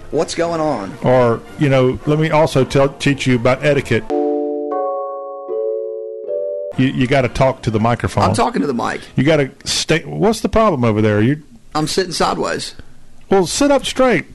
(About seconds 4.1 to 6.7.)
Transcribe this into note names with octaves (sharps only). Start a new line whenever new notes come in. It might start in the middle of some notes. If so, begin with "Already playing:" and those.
Already playing: D4 F4 A4 D5 F#5
G#4 C#5 F#5 C#6
F#4 A4 C#5
G#4 B4 D5